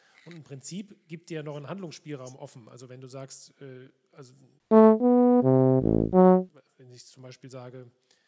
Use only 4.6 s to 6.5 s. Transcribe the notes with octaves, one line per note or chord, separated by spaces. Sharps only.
A3
B3
C3
A1
F#3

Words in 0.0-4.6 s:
Und ein Prinzip gibt dir noch einen Handlungsspielraum offen. Also wenn du sagst, äh, also